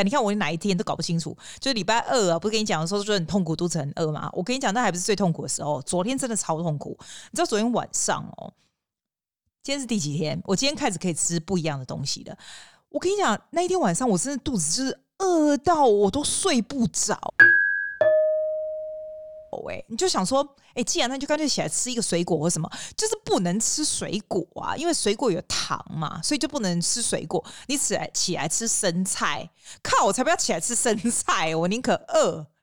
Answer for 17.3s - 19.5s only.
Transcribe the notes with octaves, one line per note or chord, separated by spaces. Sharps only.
G6 G#6
D#5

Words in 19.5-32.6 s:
哎，你就想说，哎，既然那就干脆起来吃一个水果或什么，就是不能吃水果啊，因为水果有糖嘛，所以就不能吃水果。你起来起来吃生菜，靠，我才不要起来吃生菜，我宁可饿。